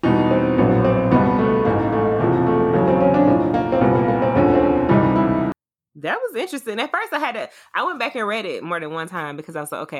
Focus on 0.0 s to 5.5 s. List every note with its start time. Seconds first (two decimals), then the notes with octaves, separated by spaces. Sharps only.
0.03 E2 B2 G3 D#4
0.31 C4
0.58 A#1 A2 F#3 B3
0.85 C4
1.11 C#2 B2 G3 B3
1.39 A3
1.65 A1 G#2 E3 A#3
1.92 A3
2.19 E1 E2 C3 F3 A#3
2.46 A3
2.73 E2 C#3 F#3 A#3
2.88 C4
3.01 C#4
3.14 D4
3.27 B1 A2 F3 A#3
3.54 A#3
3.72 C4
3.81 C2 A#2 G3 B3
3.95 A#3
4.08 A#3
4.22 C4
4.35 E1 D2 D3 F3 C#4
4.54 C4
4.89 C#2 C3 E3 G3 D#4
5.16 E4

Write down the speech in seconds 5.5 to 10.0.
that was interesting. At first, I had to. I went back and read it more than one time because I was like, okay,